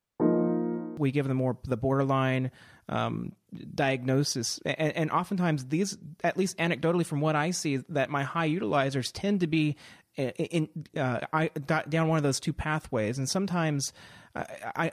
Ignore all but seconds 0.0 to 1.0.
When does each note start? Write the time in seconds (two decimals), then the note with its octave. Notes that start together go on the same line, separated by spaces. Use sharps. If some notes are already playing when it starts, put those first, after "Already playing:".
0.20 F3 A#3 D#4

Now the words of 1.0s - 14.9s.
We give them more the borderline um, diagnosis, and, and, oftentimes these, at least anecdotally from what I see, that my high utilizers tend to be in, uh, I, down one of those two pathways, and sometimes I,